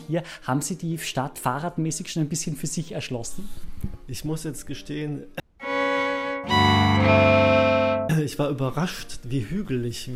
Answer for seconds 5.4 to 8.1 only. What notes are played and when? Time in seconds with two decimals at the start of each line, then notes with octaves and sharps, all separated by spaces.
5.65 C#4 B4
6.47 D2 G2 F#4 B5
6.98 A3 C4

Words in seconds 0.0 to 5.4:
hier. Haben Sie die Stadt fahrradmäßig schon ein bisschen für sich erschlossen? Ich muss jetzt gestehen,